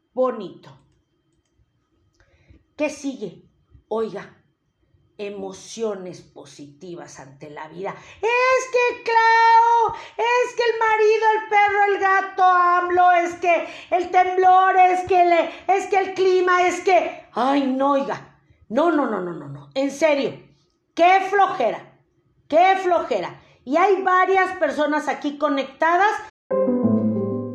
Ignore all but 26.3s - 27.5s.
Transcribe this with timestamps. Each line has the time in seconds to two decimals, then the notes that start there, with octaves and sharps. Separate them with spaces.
26.51 G3 C5
26.67 B3
26.83 A2
26.99 A2
27.15 G3
27.31 B3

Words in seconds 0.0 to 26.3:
bonito. ¿Qué sigue? Oiga, emociones positivas ante la vida. Es que, claro, es que el marido, el perro, el gato, AMLO, es que el temblor, es que, le, es que el clima, es que... Ay, no, oiga. No, no, no, no, no, no. En serio. Qué flojera. Qué flojera. Y hay varias personas aquí conectadas